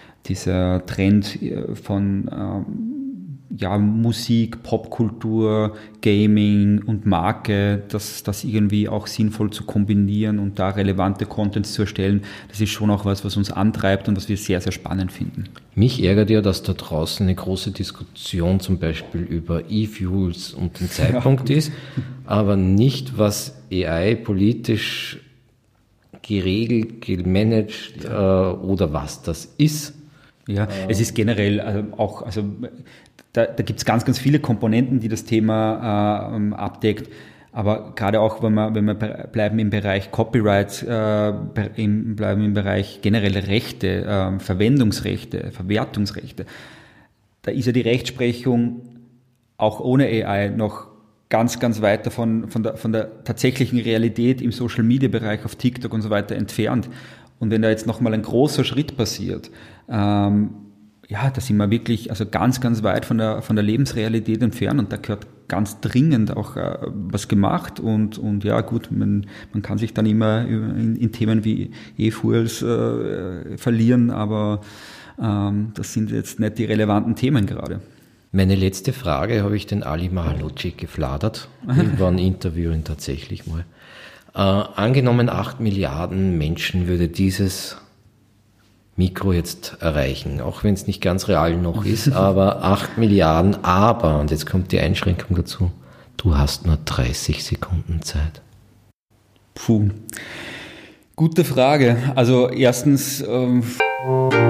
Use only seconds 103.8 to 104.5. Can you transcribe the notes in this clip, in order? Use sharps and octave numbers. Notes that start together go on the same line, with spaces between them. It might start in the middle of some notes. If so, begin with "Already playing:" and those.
Already playing: A4 C5 G5 A#5
C3
A#2 D4 G4 A#4